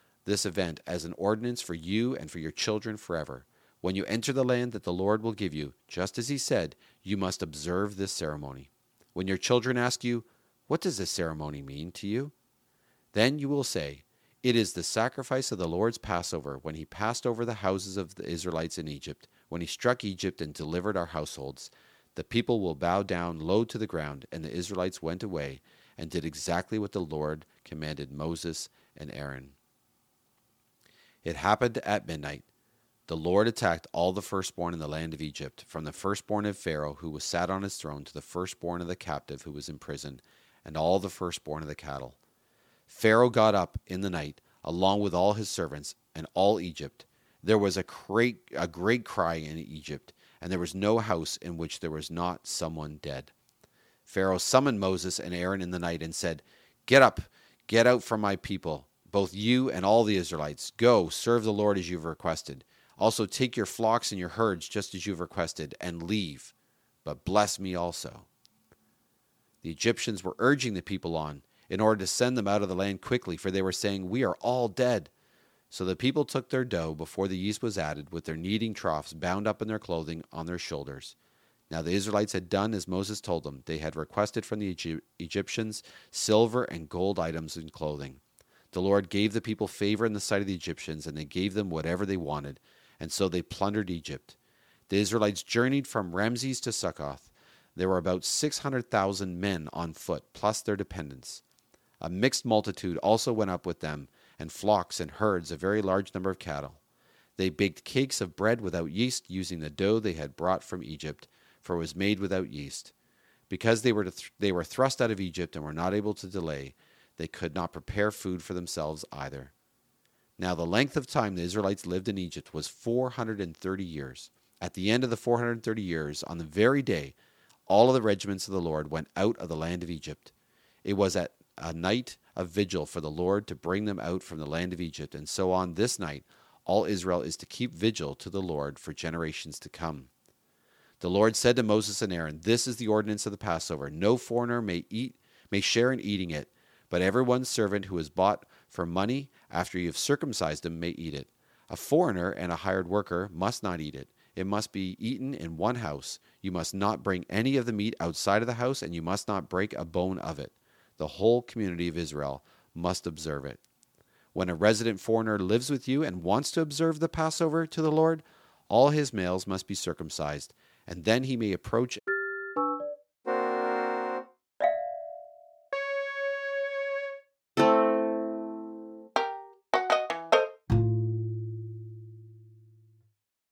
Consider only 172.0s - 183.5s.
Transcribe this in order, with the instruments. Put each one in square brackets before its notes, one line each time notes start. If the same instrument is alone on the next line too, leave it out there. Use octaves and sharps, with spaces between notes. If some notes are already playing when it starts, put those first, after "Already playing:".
[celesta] G4 F6 A6
D4 B4 G#5 C#6 E6
D5
[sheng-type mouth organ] A#3 C4 D4 F#4 A#4 C5
[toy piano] D5 E5 F5
[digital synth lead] C#5
[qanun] A3 C4 E4 A4
[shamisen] G4 A#4
F#4 F#5
F#4 D#5
E3
A4 C5 D#5
[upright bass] A2 F4